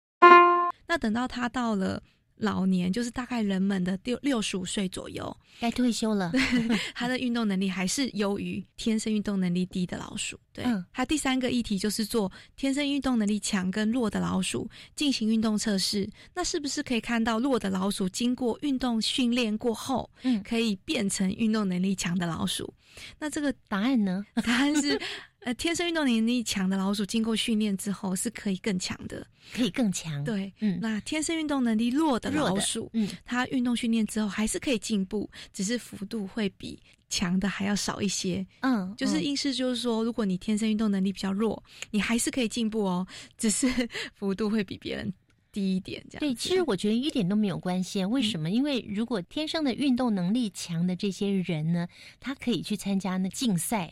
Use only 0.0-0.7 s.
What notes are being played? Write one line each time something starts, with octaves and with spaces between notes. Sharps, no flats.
F4